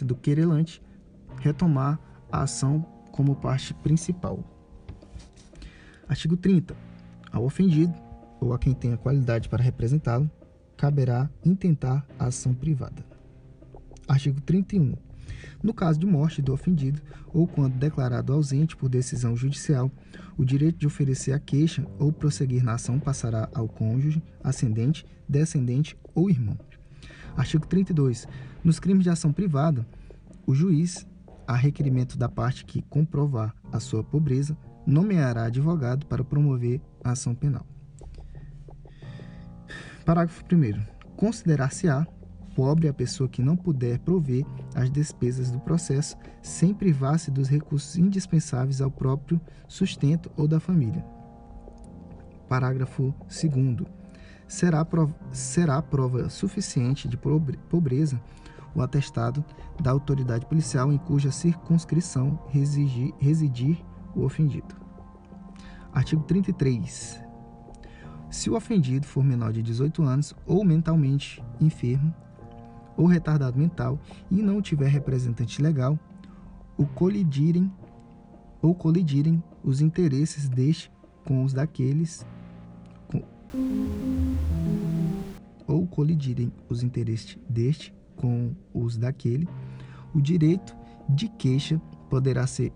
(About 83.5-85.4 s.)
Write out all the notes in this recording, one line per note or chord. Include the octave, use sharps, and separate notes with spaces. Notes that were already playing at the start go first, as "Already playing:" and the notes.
C4
G#3
E2
C4
D#2
D#2
E3
G#3
E3
G3